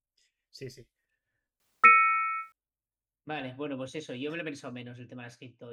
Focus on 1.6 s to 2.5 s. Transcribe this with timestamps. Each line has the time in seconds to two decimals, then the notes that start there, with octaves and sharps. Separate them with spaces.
1.84 E6 A#6 C#7 D#7